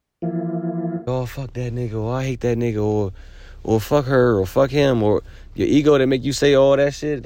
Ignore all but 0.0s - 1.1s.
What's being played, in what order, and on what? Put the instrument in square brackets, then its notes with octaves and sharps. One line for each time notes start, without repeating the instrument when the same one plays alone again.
[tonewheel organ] E3 F3 A#3 E4 F4